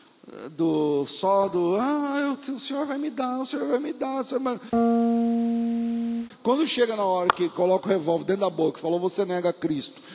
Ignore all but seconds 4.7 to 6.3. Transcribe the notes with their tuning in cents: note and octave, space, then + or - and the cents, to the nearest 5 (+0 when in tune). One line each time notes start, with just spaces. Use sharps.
A#3 -5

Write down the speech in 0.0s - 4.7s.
eh, do só do ah, eu, o senhor vai me dar, o senhor vai me dar, vai...